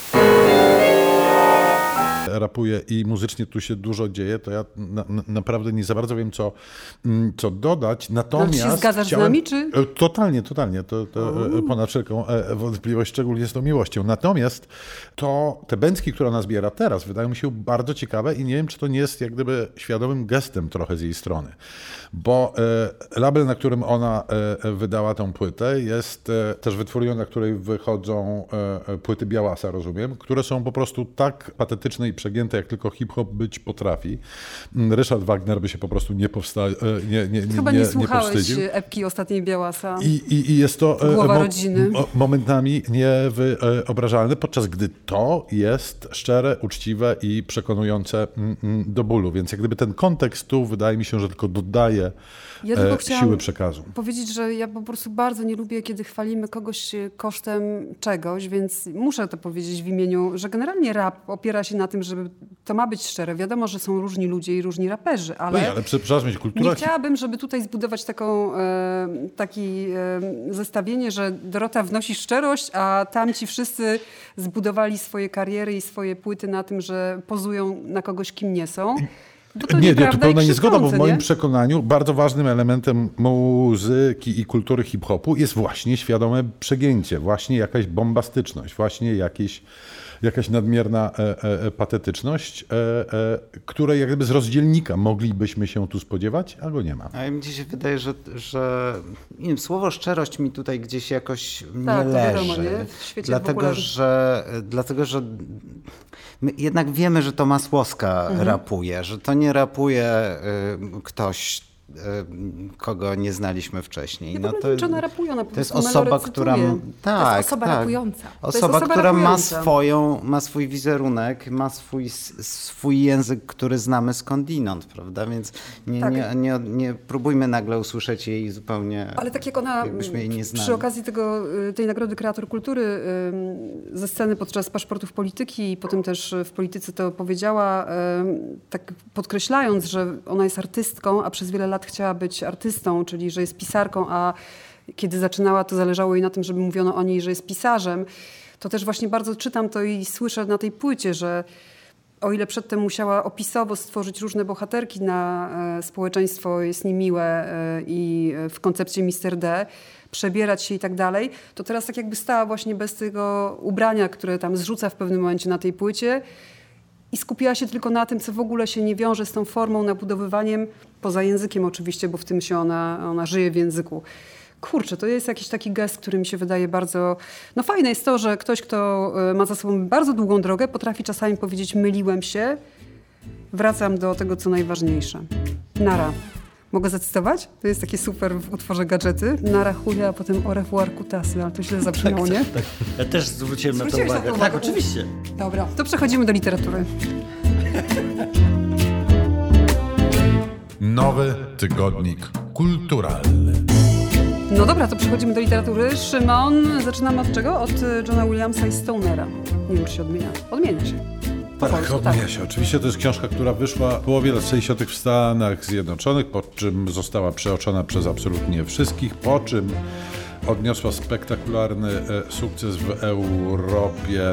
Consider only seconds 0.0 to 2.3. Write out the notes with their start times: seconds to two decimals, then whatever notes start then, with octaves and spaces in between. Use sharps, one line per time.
0.13 G#1 B2 G#3 F#4 A#4 B5 C#6
0.43 D3 G3 C5 F5 F#5
0.79 D#2 D3 F3 G4 C#5 D#5 C7
1.20 D#4 F#5
1.96 E2 G5 G#5 E6